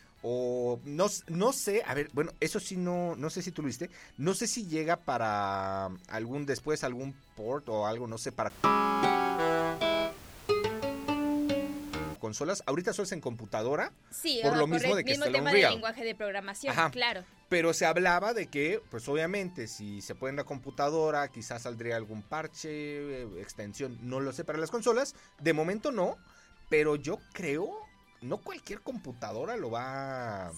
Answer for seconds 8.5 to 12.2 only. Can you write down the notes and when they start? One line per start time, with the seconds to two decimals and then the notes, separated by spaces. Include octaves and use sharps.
8.64 F#3 G#3 C#4 B5 D6 E6
9.03 G4 F#5
9.38 E3
9.81 E3 G#3 E4 D6
10.49 G#4
10.64 A3
10.82 C#4
11.08 D4
11.49 C#4
11.93 D#2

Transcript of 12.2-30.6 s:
consolas. Ahorita solo es en computadora, Sí, por lo mismo el de que mismo está tema Unreal. lenguaje de programación, Ajá. claro. Pero se hablaba de que, pues obviamente, si se puede en la computadora, quizás saldría algún parche, eh, extensión, no lo sé, para las consolas. De momento no, pero yo creo, no cualquier computadora lo va...